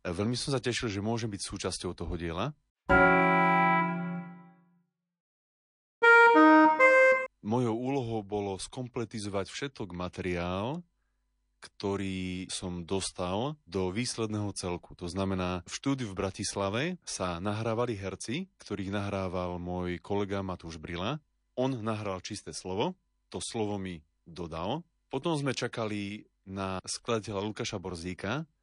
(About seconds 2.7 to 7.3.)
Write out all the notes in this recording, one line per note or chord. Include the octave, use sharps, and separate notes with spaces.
D3 F3 C#4 E4 F#4 G5 F6
A#4
D#4
C5